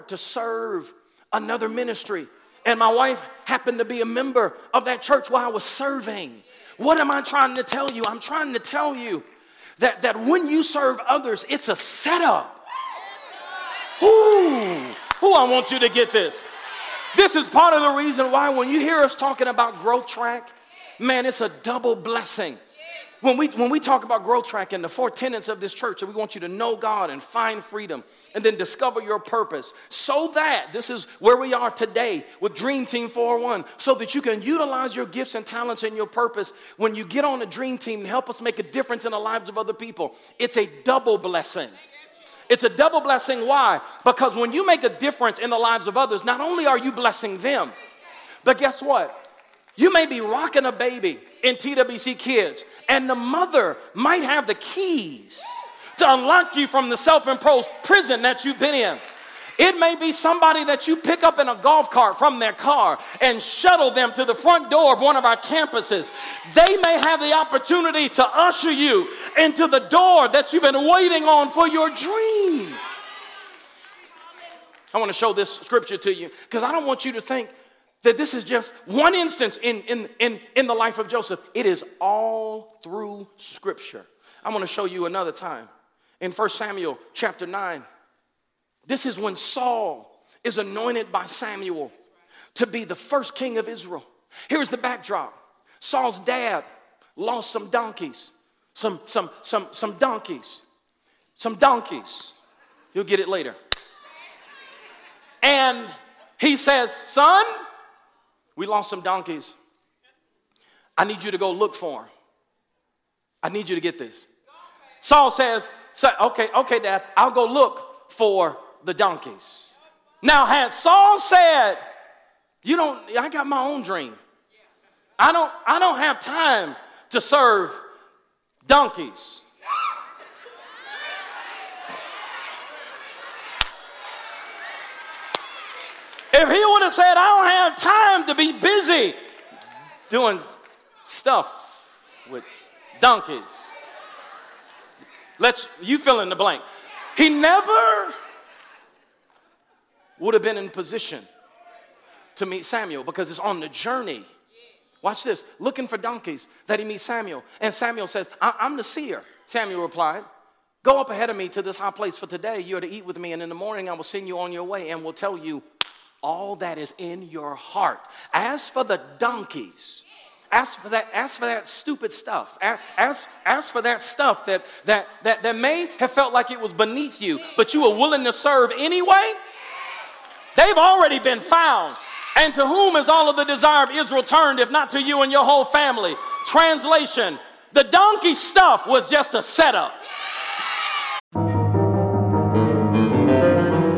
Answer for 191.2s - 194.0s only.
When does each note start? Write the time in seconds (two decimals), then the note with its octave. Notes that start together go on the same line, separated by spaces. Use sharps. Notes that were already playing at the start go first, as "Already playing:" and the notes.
191.35 G#2 E3
191.54 G#2 D#3
191.74 E3 G3
191.94 F3 G3
192.13 G#2
192.33 G#2 D#3
192.52 A2 D#3
192.67 A#2
192.72 A2 G#3
192.92 A2 D#3
193.12 G2 B2
193.26 G2 C3
193.41 F3
193.51 D#3
193.56 F3
193.70 E3 F#3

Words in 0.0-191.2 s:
to serve another ministry. And my wife happened to be a member of that church while I was serving. What am I trying to tell you? I'm trying to tell you that, that when you serve others, it's a setup. Ooh, ooh, I want you to get this. This is part of the reason why when you hear us talking about growth track, man, it's a double blessing. When we, when we talk about growth track and the four tenets of this church, we want you to know God and find freedom and then discover your purpose so that this is where we are today with Dream Team 401 so that you can utilize your gifts and talents and your purpose when you get on a dream team and help us make a difference in the lives of other people. It's a double blessing. It's a double blessing. Why? Because when you make a difference in the lives of others, not only are you blessing them, but guess what? You may be rocking a baby in TWC Kids, and the mother might have the keys to unlock you from the self imposed prison that you've been in. It may be somebody that you pick up in a golf cart from their car and shuttle them to the front door of one of our campuses. They may have the opportunity to usher you into the door that you've been waiting on for your dream. I want to show this scripture to you because I don't want you to think that this is just one instance in, in, in, in the life of Joseph. It is all through scripture. I want to show you another time in 1 Samuel chapter 9. This is when Saul is anointed by Samuel to be the first king of Israel. Here's the backdrop Saul's dad lost some donkeys, some, some, some, some donkeys, some donkeys. You'll get it later. And he says, Son, we lost some donkeys. I need you to go look for them. I need you to get this. Saul says, Okay, okay, Dad, I'll go look for the donkeys. Now, had Saul said, You don't, I got my own dream. I don't, I don't have time to serve donkeys. If he would have said, I don't have time doing stuff with donkeys, let's you fill in the blank. He never would have been in position to meet Samuel because it's on the journey. Watch this, looking for donkeys that he meets Samuel. And Samuel says, I'm the seer. Samuel replied, Go up ahead of me to this high place for today. You are to eat with me, and in the morning I will send you on your way and will tell you all that is in your heart. As for the donkeys, ask for that, ask for that stupid stuff. Ask, ask for that stuff that, that, that, that may have felt like it was beneath you, but you were willing to serve anyway. They've already been found. And to whom is all of the desire of Israel turned, if not to you and your whole family? Translation The donkey stuff was just a setup.